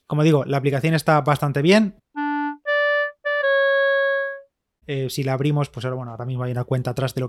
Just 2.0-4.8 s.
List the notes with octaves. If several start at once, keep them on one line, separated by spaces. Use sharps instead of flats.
D4
D5
D5
C#5